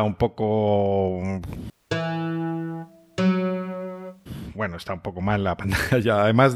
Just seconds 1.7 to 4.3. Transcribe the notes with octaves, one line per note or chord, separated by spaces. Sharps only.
E3
F#3